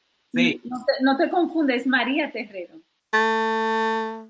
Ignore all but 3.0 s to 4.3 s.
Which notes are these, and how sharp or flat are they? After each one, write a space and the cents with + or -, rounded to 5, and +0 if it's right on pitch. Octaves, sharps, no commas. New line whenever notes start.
A3 +20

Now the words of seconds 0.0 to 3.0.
sí. no, te, confundes, María Terrero.